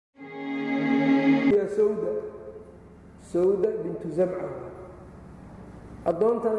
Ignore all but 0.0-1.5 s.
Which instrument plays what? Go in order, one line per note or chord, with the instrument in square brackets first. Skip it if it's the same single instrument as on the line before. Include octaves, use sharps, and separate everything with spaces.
[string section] D#3 A#3 C#4 G#4